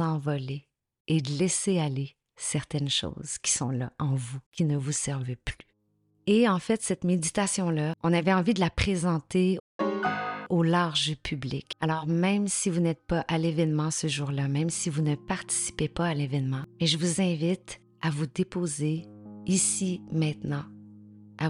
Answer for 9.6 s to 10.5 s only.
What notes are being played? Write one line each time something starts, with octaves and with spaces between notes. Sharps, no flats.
G3 G#3 D#4 C#5
G#1 F#5 D#6 F#6